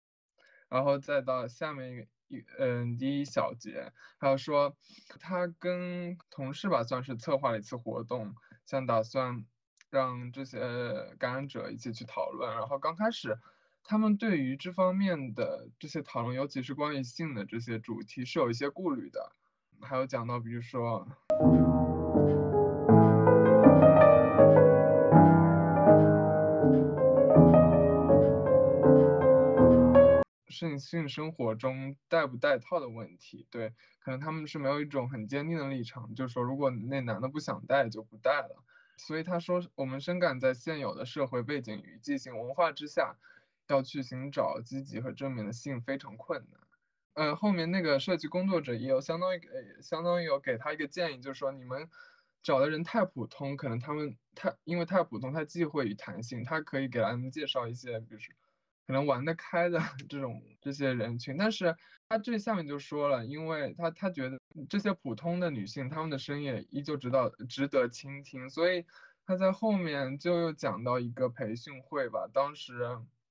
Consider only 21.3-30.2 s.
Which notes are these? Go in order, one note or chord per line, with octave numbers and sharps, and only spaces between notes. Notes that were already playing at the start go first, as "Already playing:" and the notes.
Already playing: D#5
E2 C3 D#3
G2 D3
G#4
A2 E3
B4
C5
F#2 D#3 D5
D#5
D#5
D5
G#2 D#3 C#5
B4
G2 E3
D5
G#2 D#3 D#5
F2 D3
C5
C#5
D#5
E2 C#3 E3 D5
D#5
D5
G2 D3 C#5
C5
F2 D3 C5
C5
E2 B2 C5
C#5